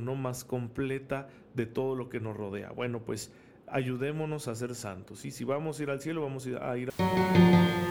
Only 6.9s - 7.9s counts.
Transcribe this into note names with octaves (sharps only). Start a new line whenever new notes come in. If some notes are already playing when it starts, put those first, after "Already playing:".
F#3
F#3
F3
F3